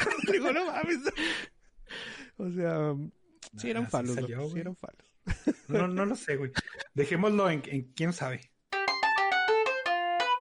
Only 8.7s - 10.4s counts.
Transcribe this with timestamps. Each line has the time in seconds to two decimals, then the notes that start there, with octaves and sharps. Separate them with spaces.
8.73 G4
8.88 C6
9.03 A5
9.18 G4
9.32 F#5
9.48 A4
9.66 C5
9.86 F4
10.20 B4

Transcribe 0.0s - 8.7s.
Digo, no mames. O sea, sí Ah, eran sí falos, salió, sí eran falos. No, no lo sé, güey. Dejémoslo en, quién sabe.